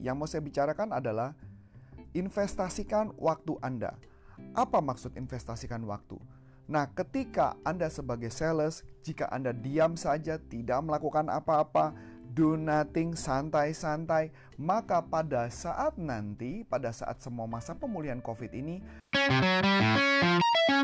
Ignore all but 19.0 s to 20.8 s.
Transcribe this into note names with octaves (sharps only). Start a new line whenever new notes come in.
C#4
C3
F#3
G3
A2
C#4
F3
A#5
E5
C#4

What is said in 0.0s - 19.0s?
Yang mau saya bicarakan adalah investasikan waktu Anda. Apa maksud investasikan waktu? Nah, ketika Anda sebagai sales, jika Anda diam saja, tidak melakukan apa-apa, do nothing, santai-santai, maka pada saat nanti, pada saat semua masa pemulihan COVID ini,